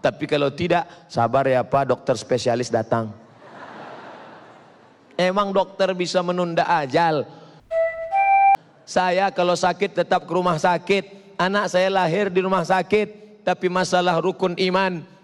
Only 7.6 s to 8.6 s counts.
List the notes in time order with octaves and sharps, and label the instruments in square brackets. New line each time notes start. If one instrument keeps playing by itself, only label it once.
[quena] E5
G5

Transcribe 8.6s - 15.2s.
Saya kalau sakit tetap ke rumah sakit. Anak saya lahir di rumah sakit. Tapi masalah rukun iman.